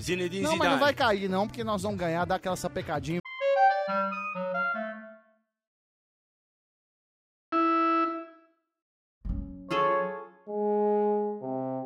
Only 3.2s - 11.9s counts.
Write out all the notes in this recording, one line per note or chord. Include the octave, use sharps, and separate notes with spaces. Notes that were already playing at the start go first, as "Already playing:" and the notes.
C6
C#5
G5
D5
G3
D#6
F#3
F5
A3
E4
F#3 C#4
F4 G#4 A4 C#5
G#3
C3